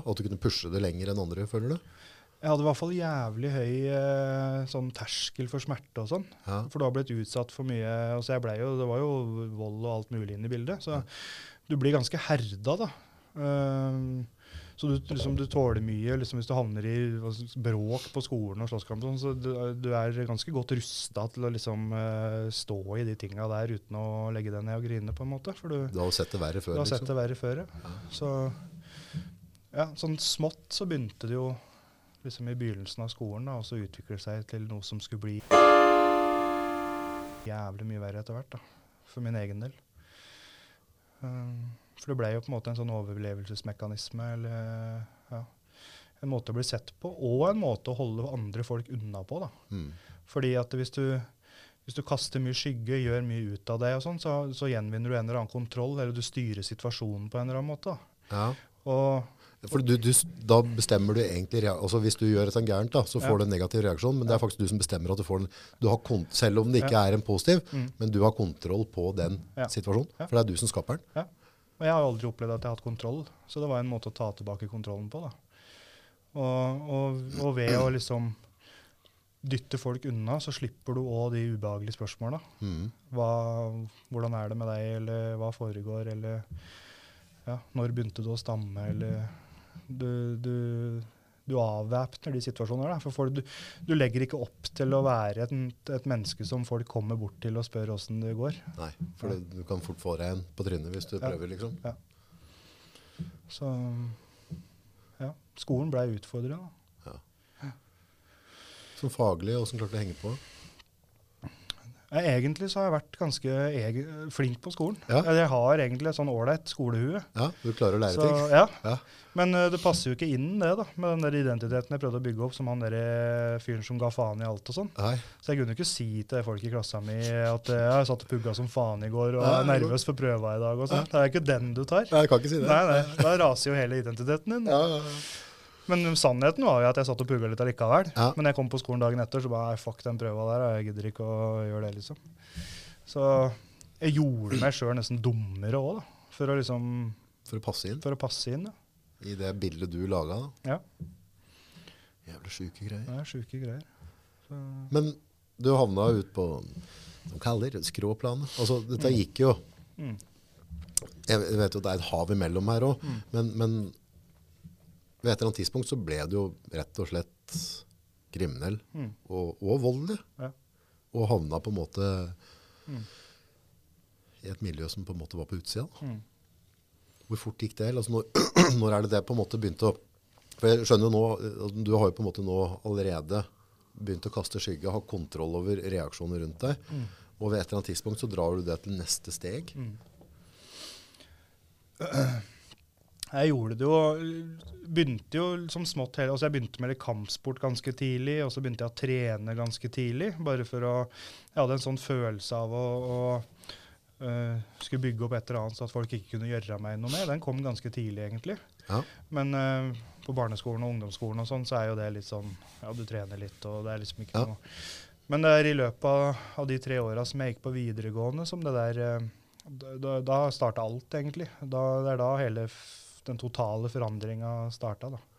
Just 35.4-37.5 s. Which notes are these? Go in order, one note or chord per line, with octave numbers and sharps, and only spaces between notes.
D4 F4 G#4 D5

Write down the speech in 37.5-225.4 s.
jævlig mye verre etter hvert, da, for min egen del. Um, for det ble jo på en måte en sånn overlevelsesmekanisme, eller en måte å bli sett på, og en måte å holde andre folk unna på, da. Mm. Fordi at hvis du, hvis du kaster mye skygge, gjør mye ut av det, og sånn, så, så gjenvinner du en eller annen kontroll, eller du styrer situasjonen på en eller annen måte. Ja. Og For du, du, da bestemmer du egentlig altså Hvis du gjør et gærent, da, så får Ja. du en negativ reaksjon. Men det er faktisk du som bestemmer at du får den. Du selv om det ikke er en positiv, Mm. men du har kontroll på den Ja. situasjonen. For det er du som skaper den. Ja. Og jeg har aldri opplevd at jeg har hatt kontroll, så det var en måte å ta tilbake kontrollen på. da. Og, og, og ved å liksom dytte folk unna, så slipper du òg de ubehagelige spørsmåla. Mm. Hvordan er det med deg, eller hva foregår, eller ja, når begynte du å stamme, eller Du, du, du avvæpner de situasjonene. For folk, du, du legger ikke opp til å være et, et menneske som folk kommer bort til og spør åssen det går. Nei, for det, du kan fort få deg en på trynet hvis du Ja. prøver, liksom. Så ja, skolen blei utfordra. Som faglig, åssen klarte du å henge på? Egentlig så har jeg vært ganske egen, flink på skolen. Ja. Jeg har egentlig et sånn ålreit skolehue. Ja, du klarer å lære Så, ting? ja. Ja. Men uh, det passer jo ikke inn, det, da, med den der identiteten jeg prøvde å bygge opp som han der fyren som ga faen i alt og sånn. Så jeg kunne ikke si til folk i klassa mi at uh, jeg satt og pugga som faen i går og nei, er nervøs for prøva i dag og sånn. Det er ikke den du tar. Nei, jeg kan ikke si det. Nei, nei, Da raser jo hele identiteten din. Ja, ja, ja. Men sannheten var jo at jeg satt og pugga litt allikevel. Ja. Men jeg kom på skolen dagen etter, så bare "Nei, fuck den prøva der. Jeg gidder ikke å gjøre det, liksom. Så jeg gjorde meg sjøl nesten dummere òg, da. For å liksom For å passe inn For å passe inn, ja. i det bildet du laga. da. ja. Jævlig sjuke greier. Det er sjuke greier. Så, Men du havna ut på de kaller skråplanet. Altså, dette gikk jo mm. Jeg vet jo det er et hav imellom her òg, Mm. men, men ved et eller annet tidspunkt så ble du jo rett og slett kriminell Mm. og, og voldelig. Ja. Og havna på en måte Mm. i et miljø som på en måte var på utsida. Mm. Hvor fort gikk det? Altså, når, når er det det på en måte begynte å For jeg skjønner jo nå, altså, Du har jo på en måte nå allerede begynt å kaste skygge, ha kontroll over reaksjoner rundt deg. Mm. Og ved et eller annet tidspunkt så drar du det til neste steg. Jeg gjorde det jo Begynte jo som smått hele altså Jeg begynte med litt kampsport ganske tidlig, og så begynte jeg å trene ganske tidlig. Bare for å Jeg hadde en sånn følelse av å, å uh, skulle bygge opp et eller annet så at folk ikke kunne gjøre meg noe med. Den kom ganske tidlig, egentlig. Ja. Men uh, på barneskolen og ungdomsskolen og sånn, så er jo det litt sånn Ja, du trener litt, og det er liksom ikke Ja. noe Men det er i løpet av, av de tre åra som jeg gikk på videregående, som det der uh, Da, da starta alt, egentlig. Da, det er da hele den totale forandringa starta, da.